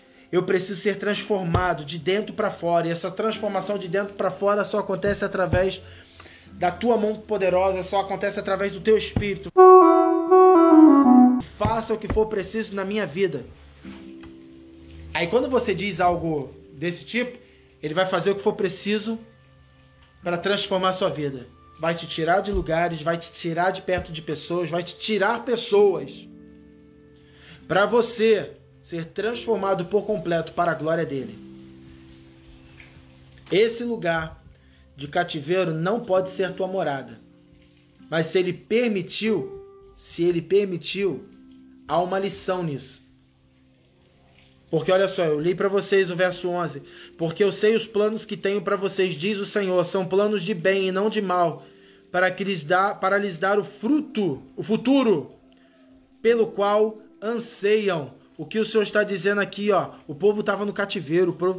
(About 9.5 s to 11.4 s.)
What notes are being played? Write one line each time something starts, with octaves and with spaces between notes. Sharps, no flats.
F#4
E4
F#4
E4
D#4
C#4
B3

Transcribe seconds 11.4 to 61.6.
Faça o que for preciso na minha vida. Aí quando você diz algo desse tipo, ele vai fazer o que for preciso para transformar a sua vida. Vai te tirar de lugares, vai te tirar de perto de pessoas, vai te tirar pessoas. Para você ser transformado por completo para a glória dele. Esse lugar de cativeiro não pode ser tua morada. Mas se ele permitiu, se ele permitiu, há uma lição nisso. Porque olha só, eu li para vocês o verso 11. Porque eu sei os planos que tenho para vocês, diz o Senhor, são planos de bem e não de mal, para que lhes dá, para lhes dar o fruto, o futuro, pelo qual anseiam. O que o Senhor está dizendo aqui, ó, o povo estava no cativeiro, o povo